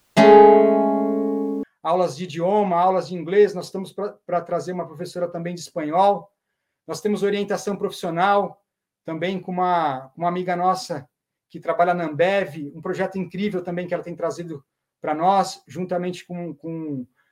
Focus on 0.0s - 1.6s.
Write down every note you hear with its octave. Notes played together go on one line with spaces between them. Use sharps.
G#3 A3 C#4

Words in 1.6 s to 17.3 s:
aulas de idioma, aulas de inglês, nós estamos para trazer uma professora também de espanhol. Nós temos orientação profissional, também com uma, uma amiga nossa que trabalha na Ambev, um projeto incrível também que ela tem trazido para nós, juntamente com, com,